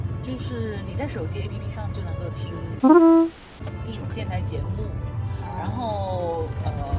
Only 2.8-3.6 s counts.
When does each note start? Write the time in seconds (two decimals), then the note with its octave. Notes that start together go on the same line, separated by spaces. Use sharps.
2.83 C4
2.89 D#4
2.94 F4
2.99 E4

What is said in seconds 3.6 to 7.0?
听电台节目，然后呃